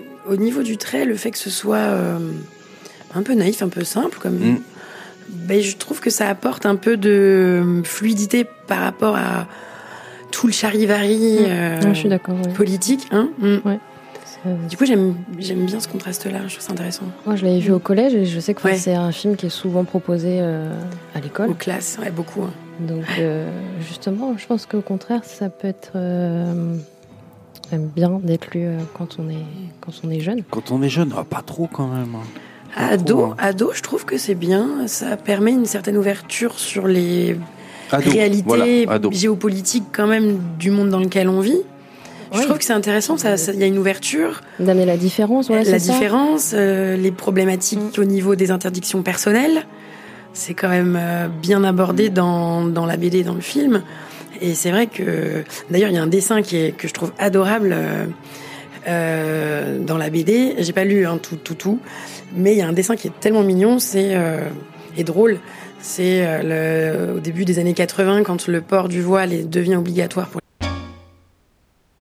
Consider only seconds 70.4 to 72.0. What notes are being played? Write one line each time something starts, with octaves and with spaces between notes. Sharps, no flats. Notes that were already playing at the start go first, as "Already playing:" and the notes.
F2 A#3 C#4 C#5 D5 D6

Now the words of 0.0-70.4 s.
au niveau du trait, le fait que ce soit euh, un peu naïf, un peu simple, comme. Mm. Ben, je trouve que ça apporte un peu de fluidité par rapport à tout le charivari Mm. euh, Ouais, je suis d'accord, ouais. politique. Hein Mm. Ouais. Du coup, j'aime j'aime bien ce contraste-là. Je trouve ça intéressant. Moi, je l'avais vu au collège et je sais que Ouais. c'est un film qui est souvent proposé euh, à l'école. Aux classes, ouais, beaucoup. hein. Donc, euh, justement, je pense qu'au contraire, ça peut être euh, bien d'être lu euh, quand on est quand on est jeune. Quand on est jeune, ah, pas trop quand même. hein. Pas Ado, trop, hein. ado, je trouve que c'est bien. Ça permet une certaine ouverture sur les Ado, voilà, ado. géopolitiques quand même du monde dans lequel on vit. Je trouve que c'est intéressant. Ça, ça- il y a une ouverture. D'amener la différence, ouais, la ça. différence, euh, les problématiques au niveau des interdictions personnelles, c'est quand même euh, bien abordé dans, dans la BD, dans le film. Et c'est vrai que, d'ailleurs, il y a un dessin qui est, que je trouve adorable euh, euh, dans la BD. J'ai pas lu hein, tout, tout, tout, mais il y a un dessin qui est tellement mignon, c'est euh, et drôle. C'est euh, au début des années 80, quand le port du voile devient obligatoire pour